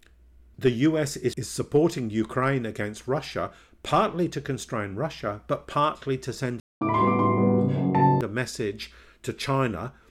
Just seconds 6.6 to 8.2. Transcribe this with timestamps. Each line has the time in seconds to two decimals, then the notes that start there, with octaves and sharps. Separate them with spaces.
6.81 A2 D6
6.89 B5
6.94 C6
7.00 G3 B3
7.07 D6
7.19 A2 C6
7.38 G3 B3
7.57 F#1
7.76 F#2 F#3
7.95 F#1 A5